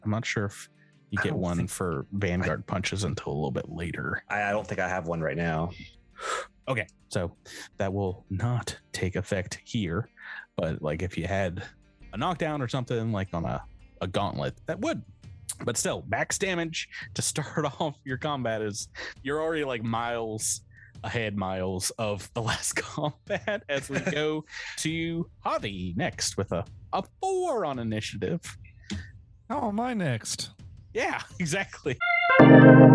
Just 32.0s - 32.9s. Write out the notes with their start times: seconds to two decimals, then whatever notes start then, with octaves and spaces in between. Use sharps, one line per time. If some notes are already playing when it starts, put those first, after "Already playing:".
Already playing: F5
32.30 C5
32.39 C3 D#3 A3 C4 D#4 D5
32.62 C5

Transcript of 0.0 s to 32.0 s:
I'm not sure if you get one think- for Vanguard punches until a little bit later. I, I don't think I have one right now. Okay, so that will not take effect here. But like if you had a knockdown or something like on a, a gauntlet, that would. But still, max damage to start off your combat is you're already like miles ahead, miles of the last combat as we go to Javi next with a, a four on initiative. Oh, How am I next. Yeah, exactly.